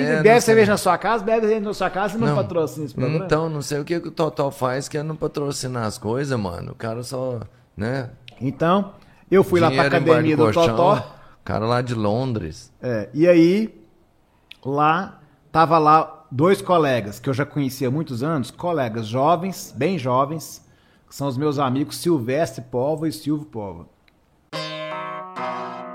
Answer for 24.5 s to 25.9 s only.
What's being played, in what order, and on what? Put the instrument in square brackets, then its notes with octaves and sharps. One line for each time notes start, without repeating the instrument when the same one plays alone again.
[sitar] D#3 C5
[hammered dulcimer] F#3
[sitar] B2 [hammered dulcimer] F3 F#3 B3